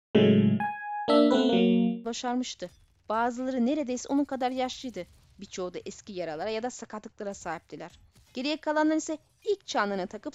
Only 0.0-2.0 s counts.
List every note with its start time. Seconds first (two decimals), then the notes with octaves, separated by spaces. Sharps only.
0.15 A2 C#3 F#3 G#3 A3
0.60 G#5
1.08 A#3 D4 E5
1.31 A3 B3 C4 B4
1.49 F#3 A#3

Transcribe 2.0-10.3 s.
başarmıştı. Bazıları neredeyse onun kadar yaşlıydı. Birçoğu da eski yaralara ya da sakatlıklara sahiptiler. Geriye kalanlar ise ilk çanlarını takıp